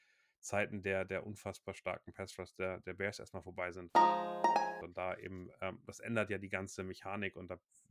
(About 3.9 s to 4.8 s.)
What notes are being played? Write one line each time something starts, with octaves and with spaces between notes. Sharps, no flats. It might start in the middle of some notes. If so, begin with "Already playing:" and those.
F3 G#3 D#4 A#5
A#5
G#5